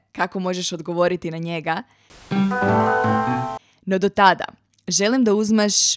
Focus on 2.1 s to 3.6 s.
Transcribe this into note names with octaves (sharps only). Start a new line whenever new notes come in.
G3
B3
G2 G3
A2 A3
C4
B3
A2 C4
B2